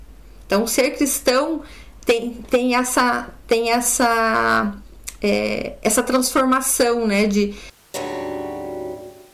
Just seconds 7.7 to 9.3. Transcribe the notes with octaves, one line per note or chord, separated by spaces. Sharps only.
D2 G#2 C#3 F#3 G3